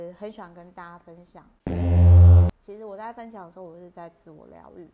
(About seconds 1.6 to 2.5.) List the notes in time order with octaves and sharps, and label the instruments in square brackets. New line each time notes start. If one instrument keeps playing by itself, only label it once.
[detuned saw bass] F2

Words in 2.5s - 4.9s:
其实我在分享的时候，我是在自我疗愈。